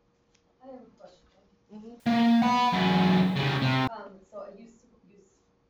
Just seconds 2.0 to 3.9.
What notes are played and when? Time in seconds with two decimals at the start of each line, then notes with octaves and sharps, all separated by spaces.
2.06 A#3
2.42 F#5 B5
2.73 F#2 E3
3.36 C#3 G3
3.62 C3